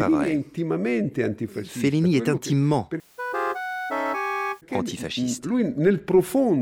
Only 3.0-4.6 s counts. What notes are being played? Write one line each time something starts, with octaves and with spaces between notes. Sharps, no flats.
B4
F4 G4 G#4 C5
F#5
C#4 D#4 A4 E5
G4 G#5 C#6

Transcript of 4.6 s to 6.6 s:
antifasciste.